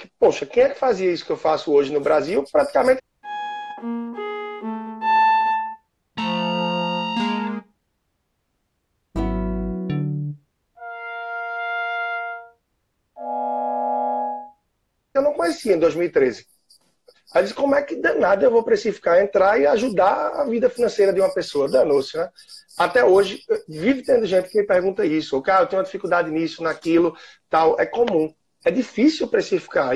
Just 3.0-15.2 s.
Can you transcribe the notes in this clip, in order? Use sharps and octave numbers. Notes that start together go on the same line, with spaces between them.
G#5
A#3
G#4
A3
A5
F3 A3 A5 A#5
G#3 A#3
G#1 F#3 B3 C#4 E4
D3
A#4 F5
B3 D5 D#5 F5 G#5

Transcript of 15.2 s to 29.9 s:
eu não conhecia em 2013. Aí disse, como é que danado eu vou precificar, entrar e ajudar a vida financeira de uma pessoa? Danou-se, né? Até hoje, vive tendo gente que me pergunta isso. O cara, eu tenho uma dificuldade nisso, naquilo, tal. É comum. É difícil precificar.